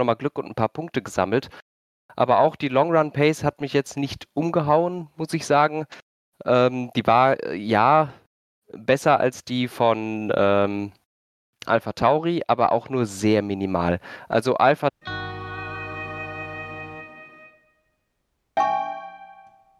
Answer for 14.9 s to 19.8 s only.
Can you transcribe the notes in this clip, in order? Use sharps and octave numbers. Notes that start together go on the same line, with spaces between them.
G1 D#3 F#4 D#5
E5 G5 G#5 C#6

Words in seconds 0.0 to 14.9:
nochmal Glück und ein paar Punkte gesammelt. Aber auch die Long Run Pace hat mich jetzt nicht umgehauen, muss ich sagen. Ähm, die war äh, ja besser als die von ähm, Alpha Tauri, aber auch nur sehr minimal. Also Alpha